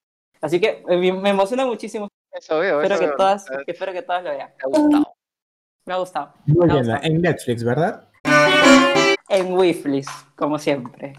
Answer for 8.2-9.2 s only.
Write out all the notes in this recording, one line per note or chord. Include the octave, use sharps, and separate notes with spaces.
D3 D4
D4 F#4
C4 C#4 E4
F4
E4 G4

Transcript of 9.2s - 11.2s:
En Wiflis, como siempre.